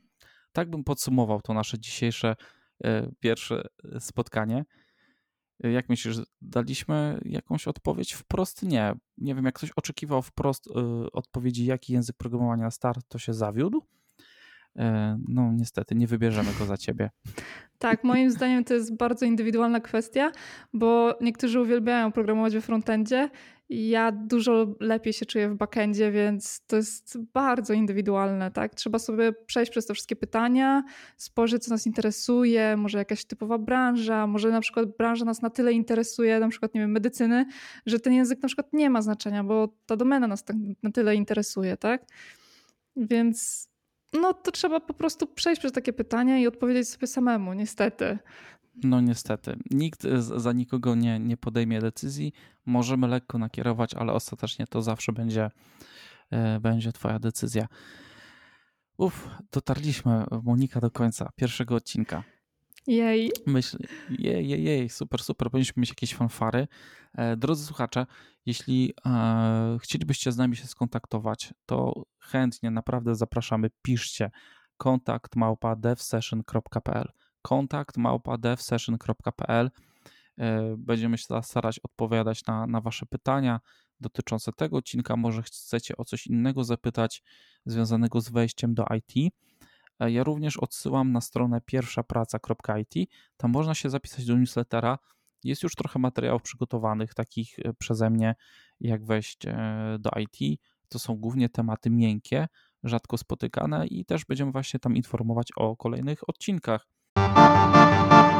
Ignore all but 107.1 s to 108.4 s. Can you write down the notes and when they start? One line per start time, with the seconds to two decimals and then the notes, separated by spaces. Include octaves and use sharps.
107.16 G2
107.36 D3 F3 A3 D4
107.55 G2
107.73 D3 F3 A3 D4
107.92 G2
108.10 D3 F3 A3 D4